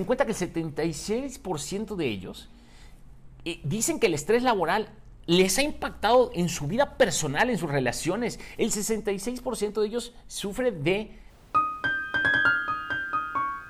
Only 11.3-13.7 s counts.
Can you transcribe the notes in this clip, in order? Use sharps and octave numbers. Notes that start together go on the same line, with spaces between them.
D#6
G6
G6
G#6
G6
F6
D#6
G6
D#6
C#6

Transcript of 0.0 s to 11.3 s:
encuentra que el 76% de ellos eh, dicen que el estrés laboral les ha impactado en su vida personal, en sus relaciones. El 66% de ellos sufre de